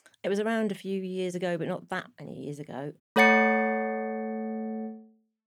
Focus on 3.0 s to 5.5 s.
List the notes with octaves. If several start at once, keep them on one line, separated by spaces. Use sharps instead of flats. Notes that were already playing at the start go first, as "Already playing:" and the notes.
A3 A4 C#5 F#5 A6 C#7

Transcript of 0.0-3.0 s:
it was around a few years ago, but not that many years ago.